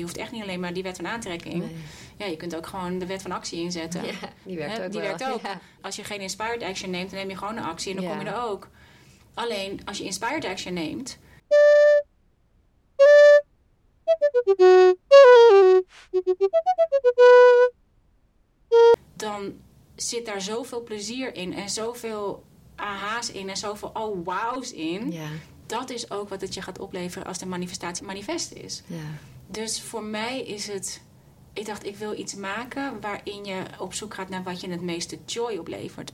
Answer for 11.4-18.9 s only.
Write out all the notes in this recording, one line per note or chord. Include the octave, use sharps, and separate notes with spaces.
D5
C#5
D5
E5
D5
B4
G4
F#4
C#5
B4
A#4
G4
F#4
F#4
F#4
G4
E5
F#5
E5
C#5
B4
B4
A#4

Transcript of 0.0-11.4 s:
Je hoeft echt niet alleen maar die wet van aantrekking. Nee. Ja, je kunt ook gewoon de wet van actie inzetten. Ja, die werkt ook Die wel. werkt ook. Ja. Als je geen inspired action neemt, dan neem je gewoon een actie en dan Ja. kom je er ook. Alleen als je inspired action neemt,